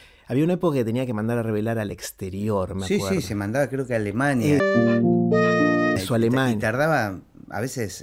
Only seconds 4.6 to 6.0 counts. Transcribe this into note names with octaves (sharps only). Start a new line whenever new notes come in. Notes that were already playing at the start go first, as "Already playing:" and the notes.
Already playing: G3 D5
A#2
F3
A4 D#5
D4